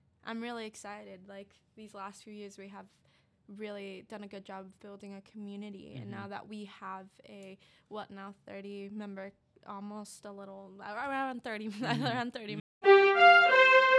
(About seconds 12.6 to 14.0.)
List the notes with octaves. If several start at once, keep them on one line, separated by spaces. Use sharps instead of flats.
G4
F5
C5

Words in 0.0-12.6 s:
I'm really excited. Like these last few years, we have really done a good job of building a community, and now that we have a what now 30 member, almost a little around 30 around 30 Mhm.